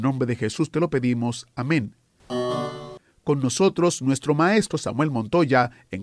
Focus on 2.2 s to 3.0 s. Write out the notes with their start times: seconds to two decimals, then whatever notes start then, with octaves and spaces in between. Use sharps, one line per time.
2.30 B2
2.50 D3